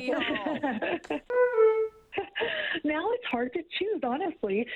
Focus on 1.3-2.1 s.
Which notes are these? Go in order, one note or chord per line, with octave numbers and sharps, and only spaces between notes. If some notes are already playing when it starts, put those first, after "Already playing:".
Already playing: B4
A4